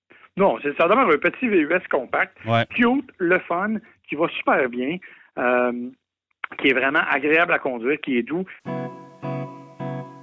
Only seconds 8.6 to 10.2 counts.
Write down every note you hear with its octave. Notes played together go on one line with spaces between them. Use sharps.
C#3 F#3 B3 E4
C#3 F#3 B3 E4
C#3 F#3 B3 E4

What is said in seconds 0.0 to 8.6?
Non, c'est ça demeure un petit VUS compact, Ouais. cute, le fun, qui va super bien, euh, qui est vraiment agréable à conduire, qui est doux.